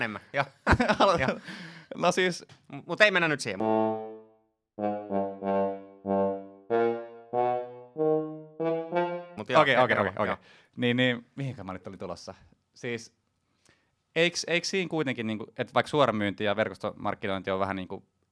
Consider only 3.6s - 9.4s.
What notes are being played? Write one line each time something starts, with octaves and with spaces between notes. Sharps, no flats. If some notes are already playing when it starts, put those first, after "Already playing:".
Already playing: A2
G#2
G2
G2
G2
A#2
B2
D#3
E3
F3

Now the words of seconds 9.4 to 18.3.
Mutta joo, Okei, okei, okei. Niin, niin, mihinkä mä nyt olin tulossa? Siis, eikö, eikö siinä kuitenkin, niin kuin, että vaikka suoramyynti ja verkostomarkkinointi on vähän niin kuin